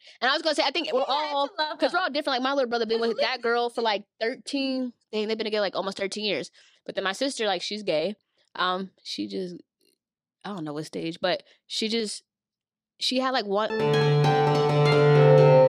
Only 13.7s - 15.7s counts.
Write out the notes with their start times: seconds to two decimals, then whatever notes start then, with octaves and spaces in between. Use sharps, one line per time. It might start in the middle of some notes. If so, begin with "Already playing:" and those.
Already playing: A3 A5
13.79 D3
13.93 G#5
14.01 D3
14.24 D3 G5
14.47 D3
14.55 F#5
14.69 D3
14.85 F5
14.92 D3
15.15 C3
15.38 C3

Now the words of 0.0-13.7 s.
And I was gonna say, I think we're all because we're all different. Like my little brother been with that girl for like thirteen. They they've been together like almost thirteen years. But then my sister, like, she's gay. Um, she just I don't know what stage, but she just she had like one.